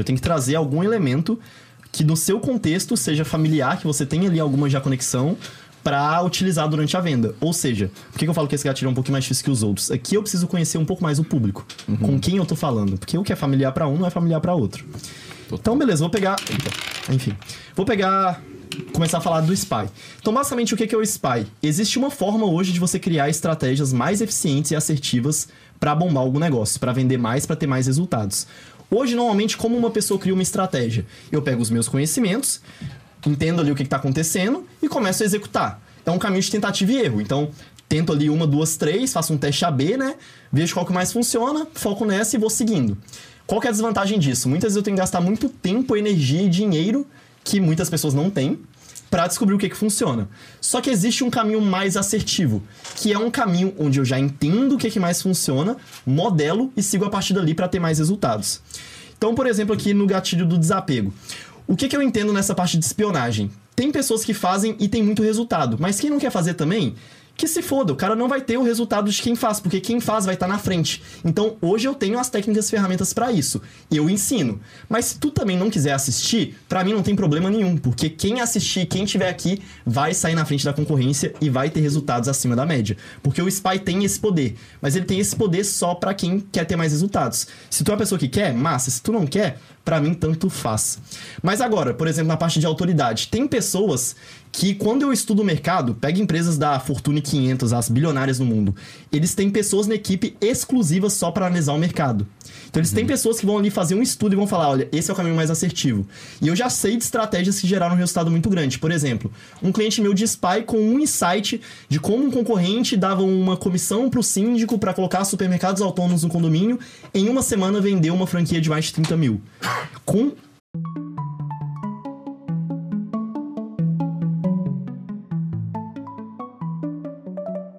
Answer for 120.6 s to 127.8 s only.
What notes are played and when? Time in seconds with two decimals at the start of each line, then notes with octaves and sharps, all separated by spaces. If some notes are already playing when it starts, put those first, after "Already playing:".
120.74 E3
120.85 C#6
120.96 D4
121.17 D3 B5
121.40 D3
121.51 A5
121.61 D3
121.76 C#6
121.83 G#3 B5
122.05 C#4
122.27 C#4
122.48 E3
122.70 C#4
122.92 G#3
123.13 A3 C#6
123.35 D4
123.57 A3
123.79 E3
124.00 C#4
124.22 E3
124.44 F#3 B5
124.66 C#3
124.88 B3
125.09 G#3
125.31 E3
125.53 A2
125.74 A3 A5
125.96 C#4
126.07 B5
126.18 A3
126.39 B3 C#6
126.61 E3 B5
126.83 D4 D5
127.05 C#4 D5
127.26 F#3
127.37 D5
127.46 F#3 E5
127.55 D5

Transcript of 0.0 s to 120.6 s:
Eu tenho que trazer algum elemento que no seu contexto seja familiar, que você tenha ali alguma já conexão pra utilizar durante a venda. Ou seja, por que que eu falo que esse gatilho é um pouquinho mais difícil que os outros? Aqui eu preciso conhecer um pouco mais o público, com quem eu tô falando, porque o que é familiar pra um não é familiar pra outro. Então, beleza, vou pegar. Eita, enfim. Vou pegar. Começar a falar do SPY. Então, basicamente, o que é o SPY? Existe uma forma hoje de você criar estratégias mais eficientes e assertivas para bombar algum negócio, para vender mais, para ter mais resultados. Hoje, normalmente, como uma pessoa cria uma estratégia? Eu pego os meus conhecimentos, entendo ali o que está acontecendo e começo a executar. É um caminho de tentativa e erro. Então, tento ali uma, duas, três, faço um teste AB, né? Vejo qual que mais funciona, foco nessa e vou seguindo. Qual que é a desvantagem disso? Muitas vezes eu tenho que gastar muito tempo, energia e dinheiro que muitas pessoas não têm para descobrir o que, que funciona. Só que existe um caminho mais assertivo, que é um caminho onde eu já entendo o que, que mais funciona, modelo e sigo a partir dali para ter mais resultados. Então, por exemplo, aqui no gatilho do desapego. O que, que eu entendo nessa parte de espionagem? Tem pessoas que fazem e tem muito resultado, mas quem não quer fazer também, que se foda, o cara não vai ter o resultado de quem faz, porque quem faz vai estar na frente. Então, hoje eu tenho as técnicas e ferramentas para isso. Eu ensino. Mas se tu também não quiser assistir, para mim não tem problema nenhum, porque quem assistir, quem tiver aqui, vai sair na frente da concorrência e vai ter resultados acima da média. Porque o Spy tem esse poder, mas ele tem esse poder só para quem quer ter mais resultados. Se tu é uma pessoa que quer, massa. Se tu não quer, para mim tanto faz. Mas agora, por exemplo, na parte de autoridade, tem pessoas que quando eu estudo o mercado, pega empresas da Fortune 500, as bilionárias no mundo, eles têm pessoas na equipe exclusivas só para analisar o mercado. Então eles têm pessoas que vão ali fazer um estudo e vão falar, olha, esse é o caminho mais assertivo. E eu já sei de estratégias que geraram um resultado muito grande. Por exemplo, um cliente meu de spy com um insight de como um concorrente dava uma comissão para o síndico para colocar supermercados autônomos no condomínio, em uma semana vendeu uma franquia de mais de 30 mil. Com